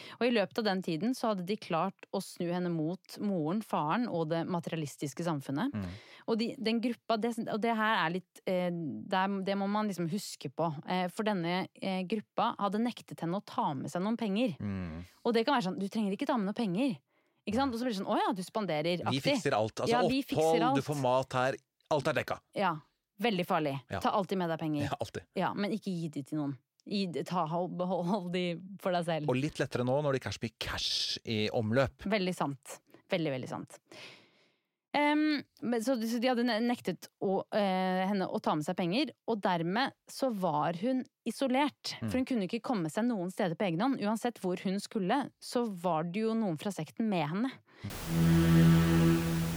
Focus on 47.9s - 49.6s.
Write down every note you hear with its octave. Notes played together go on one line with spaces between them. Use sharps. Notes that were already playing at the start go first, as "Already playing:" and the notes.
E2 E3